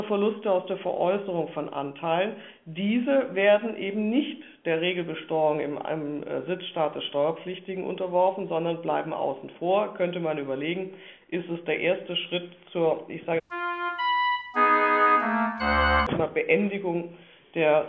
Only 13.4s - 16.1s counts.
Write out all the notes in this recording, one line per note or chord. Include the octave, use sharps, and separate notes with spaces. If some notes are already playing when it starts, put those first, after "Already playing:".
F4
B5
B3 D#4 G#4
A3 A#3
D2 C5 F#5 F#6